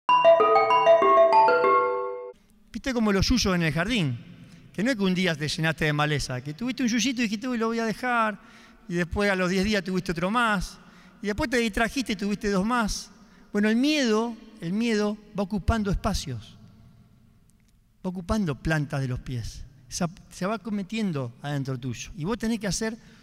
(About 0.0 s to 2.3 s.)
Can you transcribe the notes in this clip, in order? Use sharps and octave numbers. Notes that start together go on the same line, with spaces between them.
B5
E5
A4
G5
B5
E5
G4
E5
A5
B4
G4